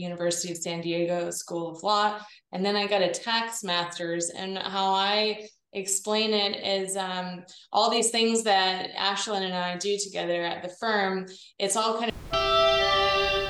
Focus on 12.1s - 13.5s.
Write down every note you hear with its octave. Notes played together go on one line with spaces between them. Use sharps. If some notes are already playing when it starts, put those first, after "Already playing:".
G4 E5
D5